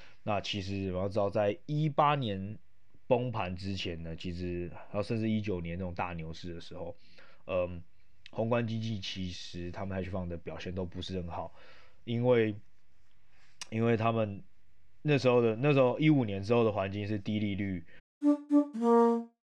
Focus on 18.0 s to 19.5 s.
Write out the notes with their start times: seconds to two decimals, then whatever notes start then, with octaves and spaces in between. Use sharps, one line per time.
18.22 D4
18.50 D4
18.74 A3
18.79 A#3